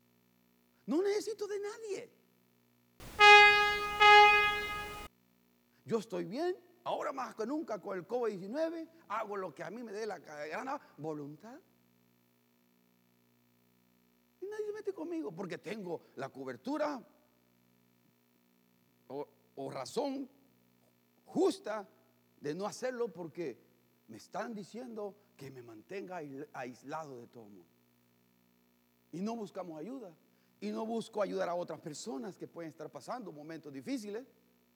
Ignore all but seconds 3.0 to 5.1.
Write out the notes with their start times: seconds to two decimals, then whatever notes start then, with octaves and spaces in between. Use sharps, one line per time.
3.20 G#4
4.00 G#4